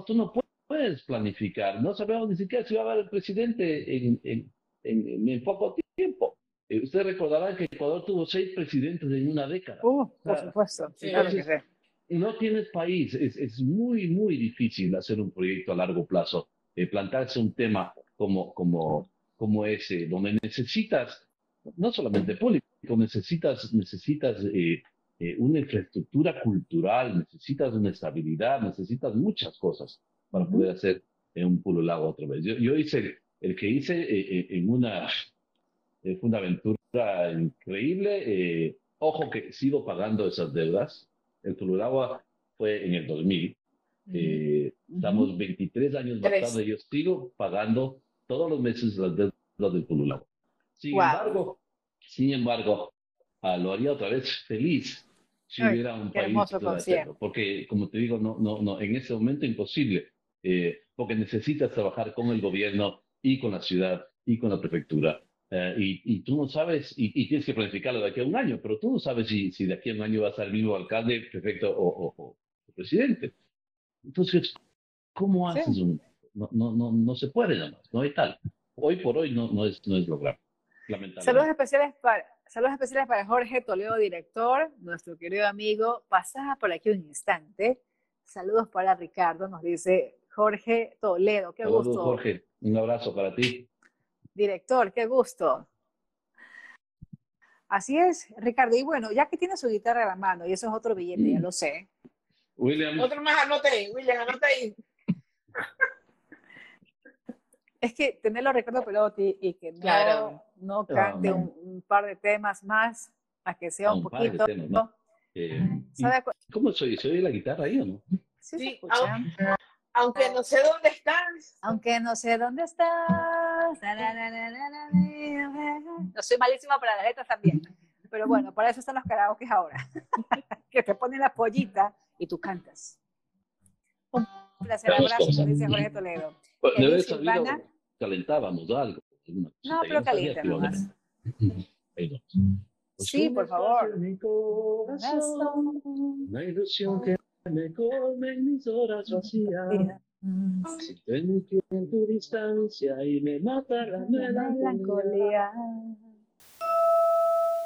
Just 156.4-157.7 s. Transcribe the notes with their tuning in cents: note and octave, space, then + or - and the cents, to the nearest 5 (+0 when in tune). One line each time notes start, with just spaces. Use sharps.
E5 +30 E6 -15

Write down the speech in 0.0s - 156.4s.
tú no puedes planificar. No sabemos ni siquiera si va a haber el presidente en, en, en, poco tiempo. Eh, usted recordará que Ecuador tuvo seis presidentes en una década. Uh, por supuesto. No tienes país. Es, es, muy, muy difícil hacer un proyecto a largo plazo. Eh, plantarse un tema como, como, como ese, donde necesitas, no solamente público, necesitas, necesitas eh, eh, una infraestructura cultural, necesitas una estabilidad, necesitas muchas cosas para poder hacer un puro lago otra vez. Yo, yo hice, el que hice eh, en una, fue una aventura increíble. ojo que sigo pagando esas deudas. El Pululagua fue en el 2000. Estamos 23 años más tarde. Yo sigo pagando todos los meses las deudas del Pululagua. Sin embargo, sin embargo, ah, lo haría otra vez feliz si hubiera un país porque como te digo, no, no, no, en ese momento imposible, eh, porque necesitas trabajar con el gobierno y con la ciudad y con la prefectura. Eh, y, y, tú no sabes, y, tienes que planificarlo de aquí a un año, pero tú no sabes si, si de aquí a un año va a ser el mismo alcalde, prefecto o, o, presidente. Entonces, ¿cómo haces un...? No, no, no, no se puede nada más, no hay tal. Hoy por hoy no, no, es, no es lograble. Saludos especiales para, saludos especiales para Jorge Toledo, director, nuestro querido amigo. Pasaba por aquí un instante. Saludos para Ricardo, nos dice Jorge Toledo. Qué saludos, gusto. Jorge, un abrazo para ti. Director, qué gusto. Así es, Ricardo. Y bueno, ya que tiene su guitarra en la mano, y eso es otro billete, ya lo sé. William. Otro más, anote, William, anote ahí es que tenerlo Ricardo Pelotti y que no, no cante un, par de temas más, a que sea un, poquito. Eh, ¿Cómo soy? ¿Se oye la guitarra ahí o no? Sí, sí se Aunque, no sé dónde estás. Aunque no sé dónde estás. No soy malísima para las letras también. Pero bueno, para eso están los karaoke ahora. que te ponen la pollita y tú cantas. Un placer, abrazo, dice Jorge Toledo. Pues, debe haber sabido, calentábamos algo. No, pero calienta nomás. Sí, por favor. Mi corazón, una ilusión que me colme en mis horas vacías. Si tengo que en tu distancia y me mata la melancolía.